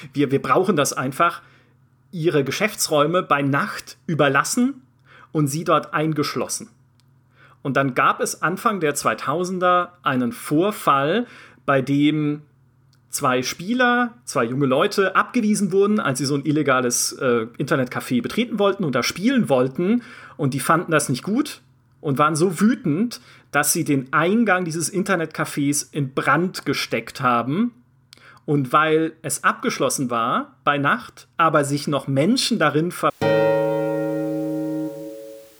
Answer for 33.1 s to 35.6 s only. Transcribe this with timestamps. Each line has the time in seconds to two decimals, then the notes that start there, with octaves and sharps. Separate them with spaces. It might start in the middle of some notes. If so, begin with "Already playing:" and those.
33.22 D#3 A4 C#5